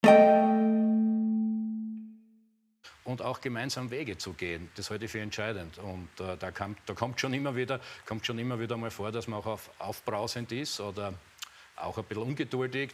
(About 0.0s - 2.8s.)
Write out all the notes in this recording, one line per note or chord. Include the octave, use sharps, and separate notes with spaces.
A3 D#5 G5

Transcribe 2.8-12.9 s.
und auch gemeinsam Wege zu gehen. Das halte ich für entscheidend. Und äh, da, kann, da, kommt, schon immer wieder, kommt schon immer wieder mal vor, dass man auch auf, aufbrausend ist oder auch ein bisschen ungeduldig.